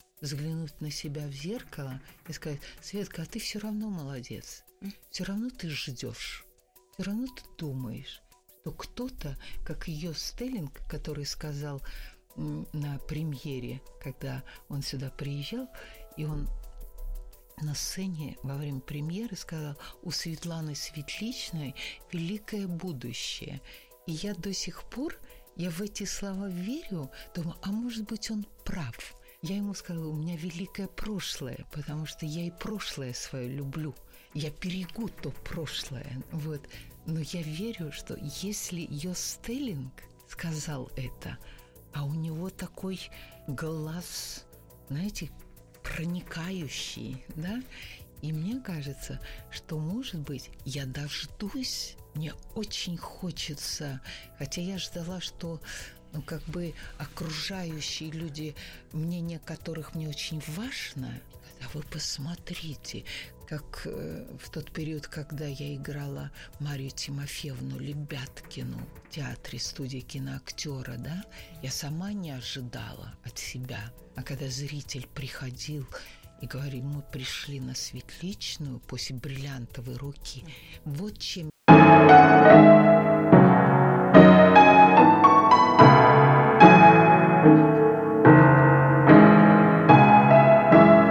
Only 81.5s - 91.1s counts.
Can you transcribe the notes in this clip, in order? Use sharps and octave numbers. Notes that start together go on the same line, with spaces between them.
G#1 F#2 E3 A3 G#5
F#5
D#5
D#2 D#3 G#3 C#4 E5
C#2 B2 F#3 C#4
F#2 D#3 F#3 D#5
G#5
G#2 E3 B3 A5
C#6
B5
C#2 B2 A3 B5
A1 A2 F#3 G#5
D#2 D#3 A3 C#4
F#1 E2 D#3
A1 G#2 D#3 G#3 C#4
C#2 B2 G#3 G#5
E5
F#2 E3 G#3 C#4 E5